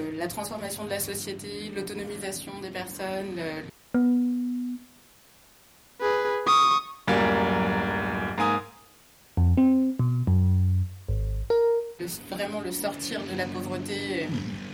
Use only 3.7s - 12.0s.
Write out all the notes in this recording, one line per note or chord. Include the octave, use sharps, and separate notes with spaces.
B3
G#4 B4
C#6 D#6
D1 F#2 G3 A#3
G#2 A#3 G#5 D#6
F2
C4
B2
F#2
G#1
A#4